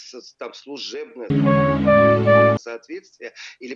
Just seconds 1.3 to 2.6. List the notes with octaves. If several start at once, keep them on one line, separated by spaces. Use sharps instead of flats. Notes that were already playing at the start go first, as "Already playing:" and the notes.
Already playing: E2 D3 G#3 C#4
C#5
A2 G#3 C#4 F#4 A4 D5
D5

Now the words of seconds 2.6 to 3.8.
соответствие или